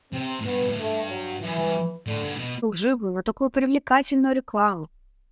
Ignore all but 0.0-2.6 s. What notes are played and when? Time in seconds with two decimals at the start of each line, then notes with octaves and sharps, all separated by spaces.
0.12 C3 C4
0.40 A2
0.44 G2 B3
0.59 B2
0.68 A2
0.77 G2 A3
1.09 F#3
1.41 F#2 E3
1.58 G2
2.07 A2 D3
2.22 G2
2.34 A2
2.38 B2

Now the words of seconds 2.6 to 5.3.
лживую, но такую привлекательную рекламу.